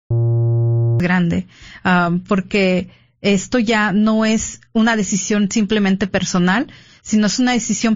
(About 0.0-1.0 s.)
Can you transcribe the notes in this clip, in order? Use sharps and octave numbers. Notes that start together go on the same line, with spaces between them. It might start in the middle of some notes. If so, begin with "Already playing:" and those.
A#2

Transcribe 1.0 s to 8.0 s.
grande, um, porque esto ya no es una decisión simplemente personal, sino es una decisión